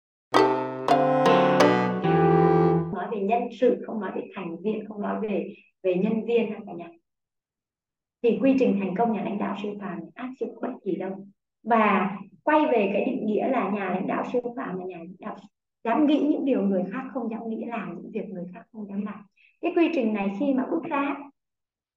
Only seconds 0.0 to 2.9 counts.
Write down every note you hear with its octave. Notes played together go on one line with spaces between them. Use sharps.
C3 D#4 G4 A4
D3 G3 C4 F5
F#3 A#3 F4 A4
B2 D3 D5
F2 E3 G4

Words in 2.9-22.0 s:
nói về nhân sự, không nói về thành viên, không nói về về nhân viên cả nhà? Thì quy trình thành công nhà lãnh đạo siêu phàm áp dụng bất kỳ đâu và quay về cái định nghĩa là nhà lãnh đạo siêu phàm là nhà lãnh đạo dám nghĩ những điều người khác không dám nghĩ, làm những việc người khác không dám làm. Cái quy trình này khi mà bước ra